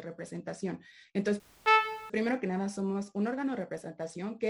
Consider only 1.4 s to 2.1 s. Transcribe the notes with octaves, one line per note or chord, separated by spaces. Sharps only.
A4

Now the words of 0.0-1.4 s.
representación. Entonces,